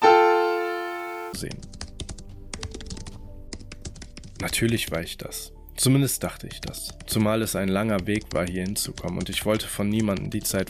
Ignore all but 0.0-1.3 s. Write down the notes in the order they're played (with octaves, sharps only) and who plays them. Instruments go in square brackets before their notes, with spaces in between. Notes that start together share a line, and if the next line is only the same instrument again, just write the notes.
[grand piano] F4 A4 G5 A5